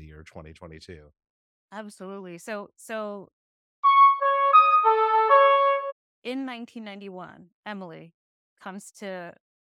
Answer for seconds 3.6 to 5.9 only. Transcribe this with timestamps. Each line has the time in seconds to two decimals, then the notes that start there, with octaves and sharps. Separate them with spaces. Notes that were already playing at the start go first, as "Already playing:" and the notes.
3.84 C#6
4.21 C#5
4.53 D#6
4.84 A4
5.29 C#5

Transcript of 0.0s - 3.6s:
the year 2022. Absolutely. So, so